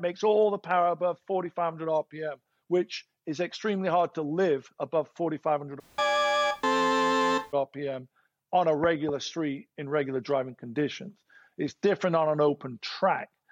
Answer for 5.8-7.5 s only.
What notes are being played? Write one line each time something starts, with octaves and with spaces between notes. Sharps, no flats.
D5 G#5
C4 A4